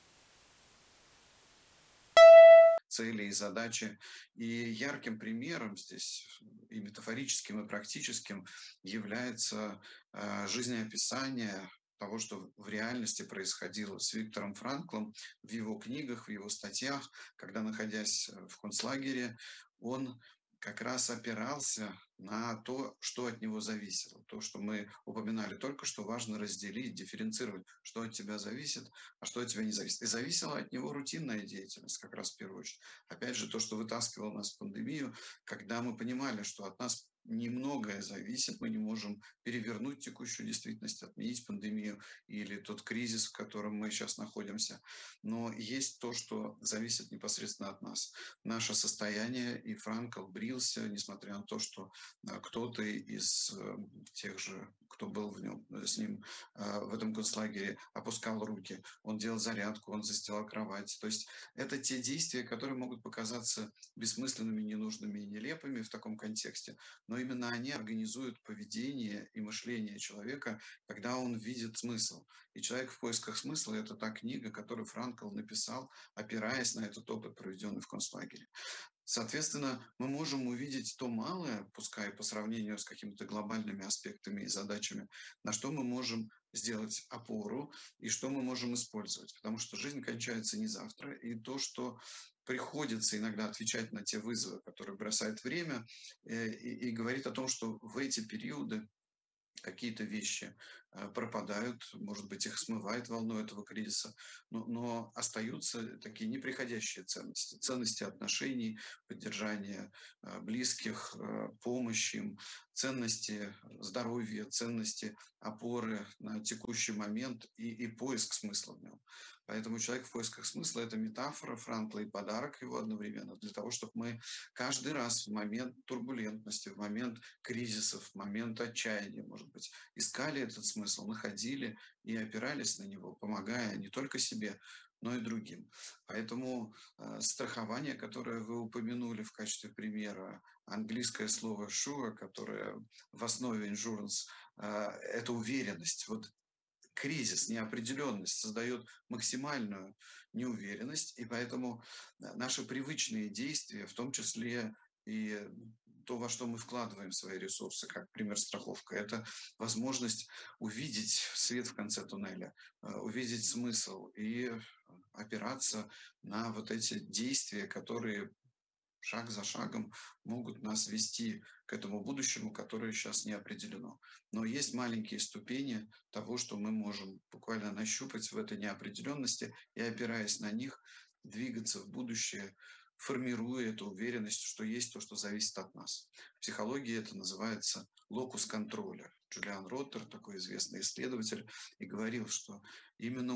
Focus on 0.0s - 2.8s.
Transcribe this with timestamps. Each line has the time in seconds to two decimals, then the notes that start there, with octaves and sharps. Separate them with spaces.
2.17 E5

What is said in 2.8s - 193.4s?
цели и задачи. И ярким примером здесь, и метафорическим, и практическим, является э, жизнеописание того, что в реальности происходило с Виктором Франклом в его книгах, в его статьях, когда, находясь в концлагере, он как раз опирался на то, что от него зависело. То, что мы упоминали только что, важно разделить, дифференцировать, что от тебя зависит, а что от тебя не зависит. И зависела от него рутинная деятельность, как раз в первую очередь. Опять же, то, что вытаскивало нас в пандемию, когда мы понимали, что от нас немногое зависит, мы не можем перевернуть текущую действительность, отменить пандемию или тот кризис, в котором мы сейчас находимся. Но есть то, что зависит непосредственно от нас. Наше состояние, и Франкл брился, несмотря на то, что э, кто-то из э, тех же, кто был в нем, с ним э, в этом концлагере, опускал руки, он делал зарядку, он застилал кровать. То есть это те действия, которые могут показаться бессмысленными, ненужными и нелепыми в таком контексте, но именно они организуют поведение и мышление человека, когда он видит смысл. И «Человек в поисках смысла»— это та книга, которую Франкл написал, опираясь на этот опыт, проведенный в концлагере. Соответственно, мы можем увидеть то малое, пускай по сравнению с какими-то глобальными аспектами и задачами, на что мы можем сделать опору и что мы можем использовать. Потому что жизнь кончается не завтра, и то, что приходится иногда отвечать на те вызовы, которые бросает время, э, и, и говорит о том, что в эти периоды какие-то вещи э, пропадают, может быть, их смывает волну этого кризиса, но, но остаются такие неприходящие ценности, ценности отношений, поддержания э, близких, э, помощи им, ценности здоровья, ценности опоры на текущий момент и, и поиск смысла в нем. Поэтому человек в поисках смысла– это метафора Франкла и подарок его одновременно для того, чтобы мы каждый раз в момент турбулентности, в момент кризисов, в момент отчаяния, может быть, искали этот смысл, находили и опирались на него, помогая не только себе, но и другим. Поэтому э, страхование, которое вы упомянули в качестве примера, английское слово sure, которое в основе insurance, э, это уверенность. Вот кризис, неопределенность создает максимальную неуверенность, и поэтому э, наши привычные действия, в том числе и то, во что мы вкладываем свои ресурсы, как пример страховка, это возможность увидеть свет в конце туннеля, э, увидеть смысл и опираться на вот эти действия, которые шаг за шагом могут нас вести к этому будущему, которое сейчас не определено. Но есть маленькие ступени того, что мы можем буквально нащупать в этой неопределенности и, опираясь на них, двигаться в будущее формируя эту уверенность, что есть то, что зависит от нас. В психологии это называется локус контроля. Джулиан Роттер, такой известный исследователь, и говорил, что именно